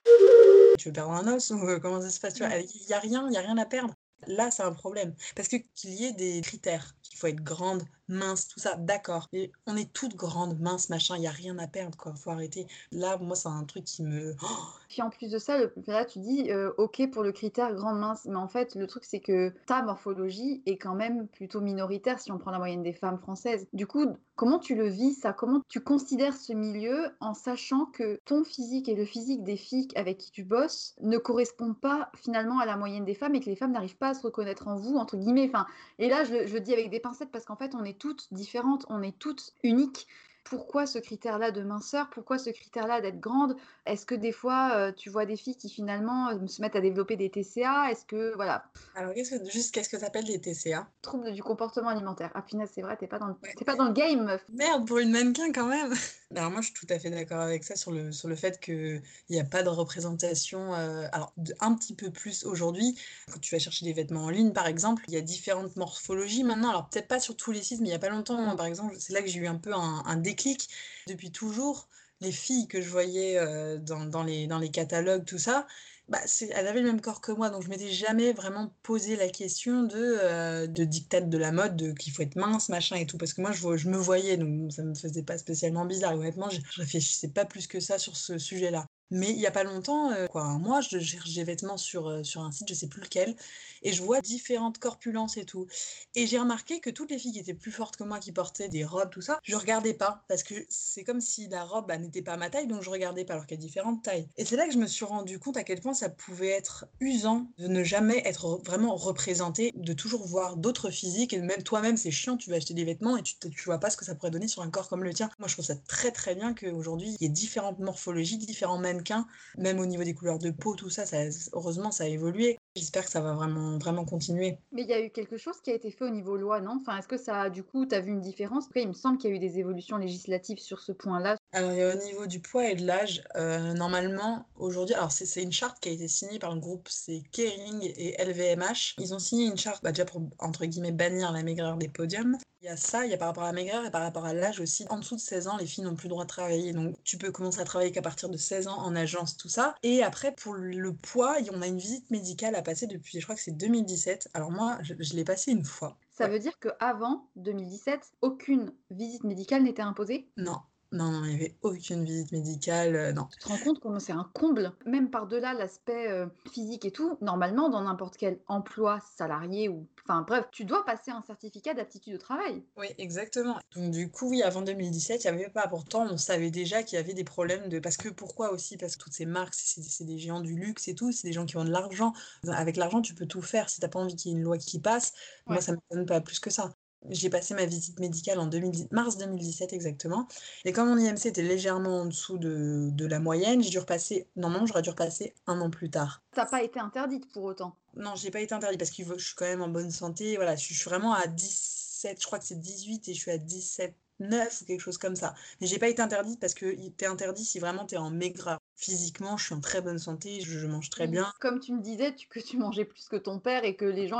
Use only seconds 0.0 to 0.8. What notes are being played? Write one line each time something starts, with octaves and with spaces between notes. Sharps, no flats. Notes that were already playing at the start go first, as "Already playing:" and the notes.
A#4
G4
C5
A#4
G4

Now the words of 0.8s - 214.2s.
Tu veux perdre un os? Ou comment ça se passe? Tu vois, il y a rien, il y a rien à perdre. Là, c'est un problème. Parce que qu'il y ait des critères, qu'il faut être grande, mince, tout ça, d'accord. Mais on est toutes grandes, minces, machin, il n'y a rien à perdre, quoi. Faut arrêter. Là, moi, c'est un truc qui me. Puis en plus de ça, là, tu dis, euh, ok pour le critère grande, mince. Mais en fait, le truc, c'est que ta morphologie est quand même plutôt minoritaire si on prend la moyenne des femmes françaises. Du coup, comment tu le vis, ça? Comment tu considères ce milieu en sachant que ton physique et le physique des filles avec qui tu bosses ne correspondent pas finalement à la moyenne des femmes et que les femmes n'arrivent pas à se reconnaître en vous, entre guillemets? Enfin, et là, je, je dis avec des pincettes parce qu'en fait, on est toutes différentes, on est toutes uniques. Pourquoi ce critère-là de minceur Pourquoi ce critère-là d'être grande? Est-ce que des fois, euh, tu vois des filles qui finalement euh, se mettent à développer des TCA Est-ce que, voilà. Alors, que, juste, qu'est-ce que tu appelles des TCA Troubles du comportement alimentaire. Ah, punaise, c'est vrai, t'es pas, dans le... pas dans le game, meuf. Merde, pour une mannequin quand même Alors, moi, je suis tout à fait d'accord avec ça sur le, sur le fait qu'il n'y a pas de représentation. Euh, alors, un petit peu plus aujourd'hui, quand tu vas chercher des vêtements en ligne, par exemple, il y a différentes morphologies maintenant. Alors, peut-être pas sur tous les sites, mais il n'y a pas longtemps, par exemple, c'est là que j'ai eu un peu un, un Depuis toujours, les filles que je voyais euh, dans, les, catalogues, tout ça, bah, elles avaient le même corps que moi, donc je m'étais jamais vraiment posé la question de, euh, de dictat de la mode, qu'il faut être mince, machin et tout, parce que moi je, me voyais, donc ça me faisait pas spécialement bizarre. honnêtement, je, je réfléchissais pas plus que ça sur ce sujet-là. Mais il y a pas longtemps, euh, quoi, un mois, je cherche des vêtements sur, euh, sur un site, je sais plus lequel, et je vois différentes corpulences et tout. Et j'ai remarqué que toutes les filles qui étaient plus fortes que moi, qui portaient des robes, tout ça, je regardais pas, parce que c'est comme si la robe bah, n'était pas ma taille, donc je regardais pas, alors qu'il y a différentes tailles. Et c'est là que je me suis rendu compte à quel point ça pouvait être usant de ne jamais être vraiment représenté, de toujours voir d'autres physiques, et même toi-même, c'est chiant, tu vas acheter des vêtements et tu, tu vois pas ce que ça pourrait donner sur un corps comme le tien. Moi, je trouve ça très très bien qu'aujourd'hui, il y ait différentes morphologies, différents même au niveau des couleurs de peau, tout ça, ça heureusement, ça a évolué. J'espère que ça va vraiment, vraiment continuer. Mais il y a eu quelque chose qui a été fait au niveau loi, non? Enfin, est-ce que ça, du coup, tu as vu une différence? Après, il me semble qu'il y a eu des évolutions législatives sur ce point-là. Alors, au niveau du poids et de l'âge, euh, normalement, aujourd'hui, alors c'est une charte qui a été signée par le groupe, c'est Kering et LVMH. Ils ont signé une charte, bah, déjà pour, entre guillemets, bannir la maigreur des podiums. Il y a ça, il y a par rapport à la maigreur et par rapport à l'âge aussi. En dessous de 16 ans, les filles n'ont plus le droit de travailler. Donc, tu peux commencer à travailler qu'à partir de 16 ans en agence, tout ça. Et après, pour le poids, on a une visite médicale à passer depuis, je crois que c'est 2017. Alors moi, je, l'ai passé une fois. Ça veut dire qu'avant 2017, aucune visite médicale n'était imposée? Non. Non, non, il n'y avait aucune visite médicale, euh, non. Tu te rends compte comment c'est un comble? Même par-delà l'aspect euh, physique et tout, normalement, dans n'importe quel emploi salarié ou... Enfin bref, tu dois passer un certificat d'aptitude au travail. Oui, exactement. Donc du coup, oui, avant 2017, il n'y avait pas. Pourtant, on savait déjà qu'il y avait des problèmes de... Parce que pourquoi aussi? Parce que toutes ces marques, c'est des géants du luxe et tout, c'est des gens qui ont de l'argent. Avec l'argent, tu peux tout faire. Si tu n'as pas envie qu'il y ait une loi qui passe, moi, ça ne me donne pas plus que ça. J'ai passé ma visite médicale en mars 2017 exactement. Et comme mon IMC était légèrement en dessous de, de la moyenne, j'ai dû repasser. Normalement, j'aurais dû repasser un an plus tard. T'as pas été interdite pour autant? Non, j'ai pas été interdite parce que je suis quand même en bonne santé. Voilà, je suis vraiment à 17, je crois que c'est 18 et je suis à 17 9 ou quelque chose comme ça. Mais j'ai pas été interdite parce que t'es interdit si vraiment t'es en maigreur. Physiquement, je suis en très bonne santé, je, mange très bien. Comme tu me disais que tu mangeais plus que ton père et que les gens